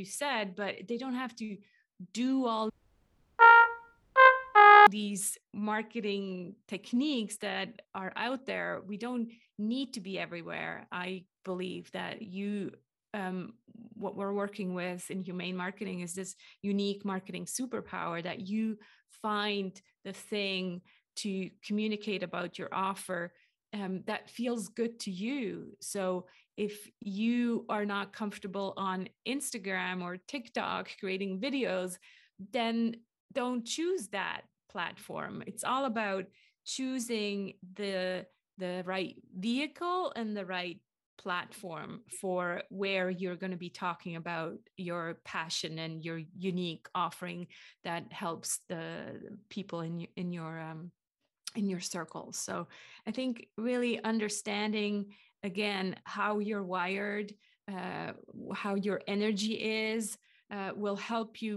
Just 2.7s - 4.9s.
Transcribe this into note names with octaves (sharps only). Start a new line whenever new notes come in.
A#4
C5
G#4